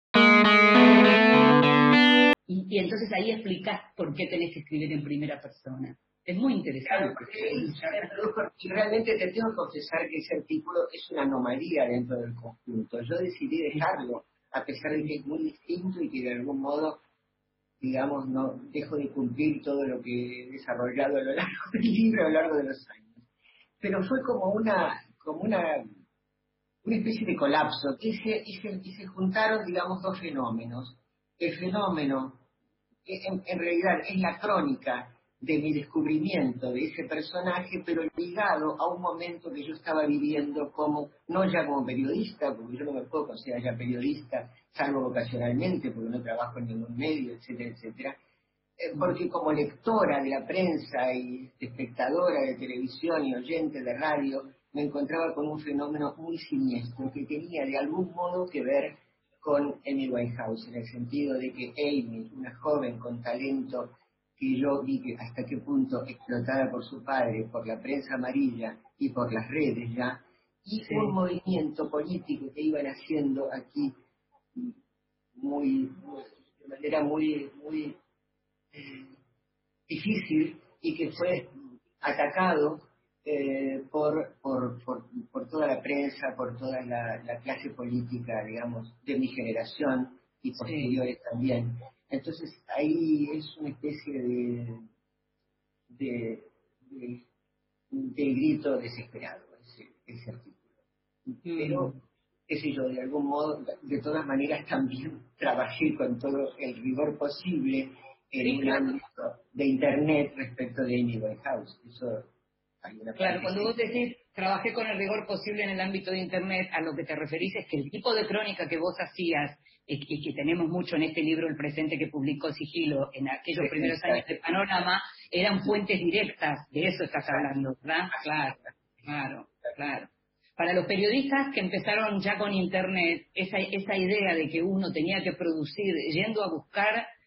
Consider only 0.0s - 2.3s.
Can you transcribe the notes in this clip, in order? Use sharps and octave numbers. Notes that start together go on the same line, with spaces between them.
G#3 A#3
G#3 A3
A3 B3
A3
D3
D3
D4